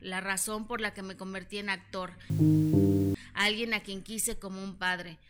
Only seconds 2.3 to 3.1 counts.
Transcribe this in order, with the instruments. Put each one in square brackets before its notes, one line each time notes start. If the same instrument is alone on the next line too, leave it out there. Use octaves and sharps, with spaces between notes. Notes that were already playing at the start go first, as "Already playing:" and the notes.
Already playing: [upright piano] G#1
D#3
G2